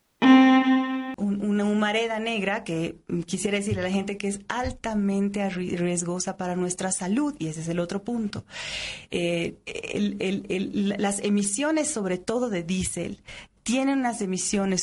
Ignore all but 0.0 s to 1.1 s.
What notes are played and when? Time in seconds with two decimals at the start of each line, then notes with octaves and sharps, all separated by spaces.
0.21 C4
0.63 C4